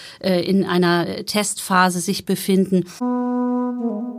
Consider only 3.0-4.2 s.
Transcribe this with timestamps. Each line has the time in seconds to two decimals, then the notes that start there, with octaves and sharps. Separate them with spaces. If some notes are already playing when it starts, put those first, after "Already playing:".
Already playing: B3
3.79 A#3
3.90 G#3
4.01 B3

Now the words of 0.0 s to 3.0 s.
äh, in einer Testphase sich befinden.